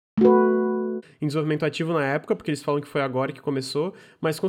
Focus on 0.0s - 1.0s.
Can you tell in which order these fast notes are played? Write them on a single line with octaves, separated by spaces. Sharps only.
A3 F#4 B4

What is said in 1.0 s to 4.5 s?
em desenvolvimento ativo na época, porque eles falam que foi agora que começou, mas com